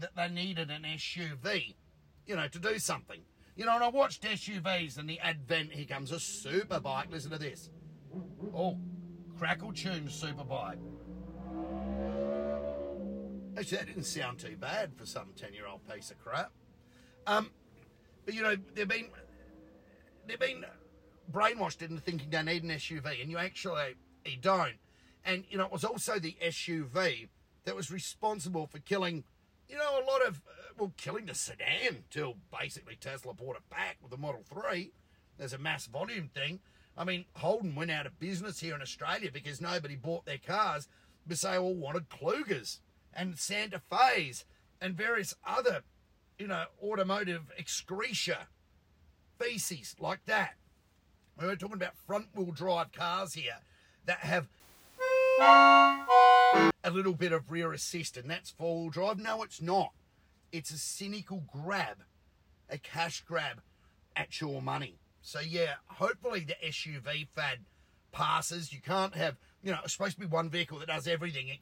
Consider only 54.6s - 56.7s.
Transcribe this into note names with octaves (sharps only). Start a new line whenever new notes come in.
C5
C#4 F5 A#5
B4 F#5 C6
E3 G3 A3